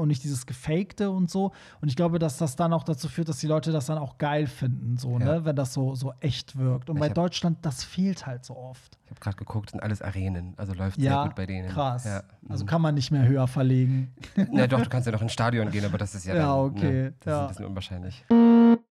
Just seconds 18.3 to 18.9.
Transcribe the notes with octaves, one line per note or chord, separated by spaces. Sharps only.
A#3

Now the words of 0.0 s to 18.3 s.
Und nicht dieses Gefakte und so. Und ich glaube, dass das dann auch dazu führt, dass die Leute das dann auch geil finden, so, Ja. ne? Wenn das so, so echt wirkt. Und Ich bei Deutschland, das fehlt halt so oft. Ich habe gerade geguckt, sind alles Arenen. Also läuft Ja, sehr gut bei denen. krass. Ja. Also mhm. kann man nicht mehr höher verlegen. Na doch, du kannst ja noch ins Stadion gehen, aber das ist ja, Ja, dann, okay, Ne, das ist ein bisschen unwahrscheinlich.